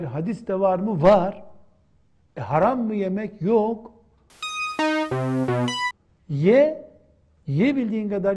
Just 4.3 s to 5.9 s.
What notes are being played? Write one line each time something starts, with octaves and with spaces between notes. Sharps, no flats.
D#6
D#4
C3
B2
B5